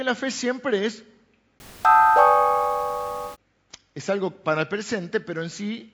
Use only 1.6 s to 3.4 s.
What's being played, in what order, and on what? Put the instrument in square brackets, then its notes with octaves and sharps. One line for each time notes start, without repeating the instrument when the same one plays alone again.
[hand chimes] F#5 A5 D#6 E6 G6
B4 D5 G5 G#5 C#6 D#6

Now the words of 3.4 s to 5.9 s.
es algo para el presente, pero en sí